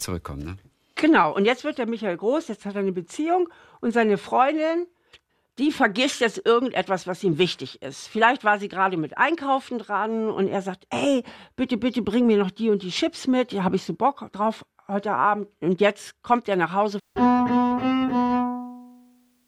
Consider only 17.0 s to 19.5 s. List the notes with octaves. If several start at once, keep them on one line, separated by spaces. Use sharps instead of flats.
B3
B3
C4
B3